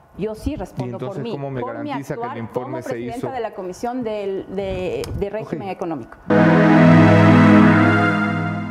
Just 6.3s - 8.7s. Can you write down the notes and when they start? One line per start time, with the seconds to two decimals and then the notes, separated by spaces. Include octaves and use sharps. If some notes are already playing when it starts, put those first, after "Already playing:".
Already playing: G#2 E3 G#3 B3 D#4
6.59 E5
7.60 F5